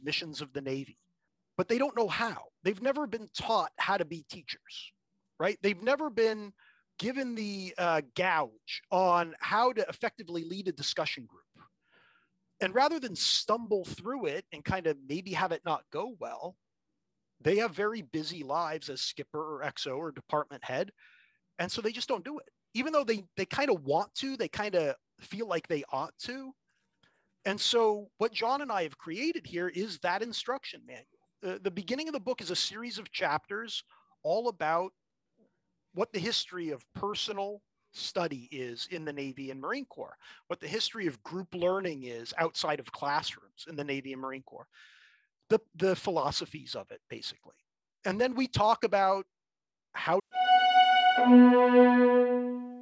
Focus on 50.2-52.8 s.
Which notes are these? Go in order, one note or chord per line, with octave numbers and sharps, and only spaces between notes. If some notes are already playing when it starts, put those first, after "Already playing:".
F#5
B3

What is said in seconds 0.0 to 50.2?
Missions of the Navy but they don't know how. They've never been taught how to be teachers, right? They've never been given the uh, gouge on how to effectively lead a discussion group. And rather than stumble through it and kind of maybe have it not go well, they have very busy lives as skipper or XO or department head. And so they just don't do it. Even though they, they kind of want to, they kind of feel like they ought to. And so what John and I have created here is that instruction manual the, the beginning of the book is a series of chapters all about what the history of personal study is in the Navy and Marine Corps, what the history of group learning is outside of classrooms in the Navy and Marine Corps, the, the philosophies of it, basically. And then we talk about how